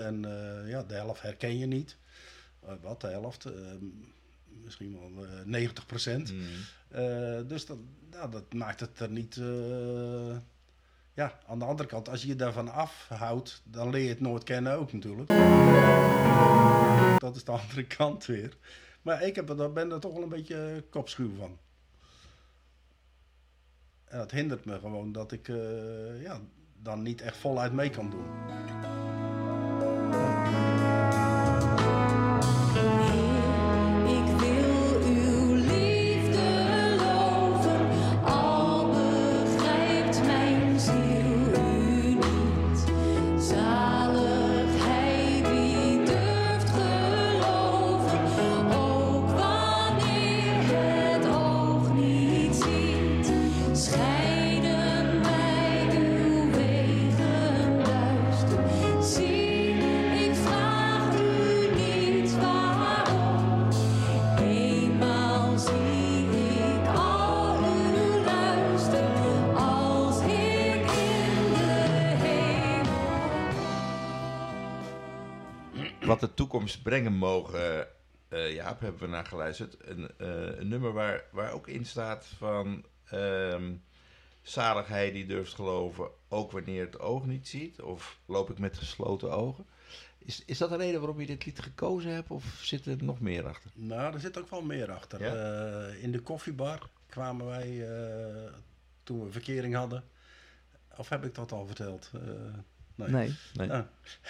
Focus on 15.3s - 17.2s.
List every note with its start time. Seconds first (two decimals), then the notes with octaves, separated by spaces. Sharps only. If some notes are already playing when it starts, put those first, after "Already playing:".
Already playing: F3 G#3 C#5
15.38 F2
15.52 C#3
15.67 G#3 B4
15.74 C#5
15.81 F#2 B4
15.96 F#2
16.10 C#3
16.25 A#2 A#4
16.32 B4
16.40 G#3 A#4
16.54 A#2
16.69 G#3
16.83 B2
16.98 F#3